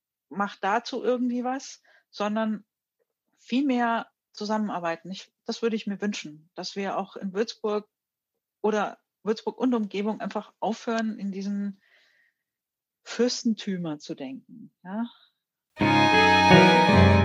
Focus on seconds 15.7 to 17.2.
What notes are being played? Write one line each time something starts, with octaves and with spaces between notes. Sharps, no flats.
G#2 C#3 D#4 F4 G#5
F#2 G#4 A4
E3 F#3 B3 A#4 D5 F#5 A#5
F#2 C3 G#3 D5